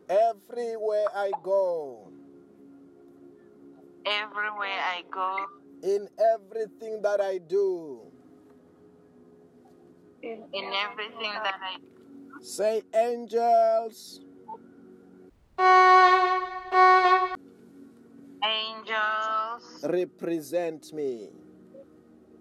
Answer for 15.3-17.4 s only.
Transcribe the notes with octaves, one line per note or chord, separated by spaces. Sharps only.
F#4
F#4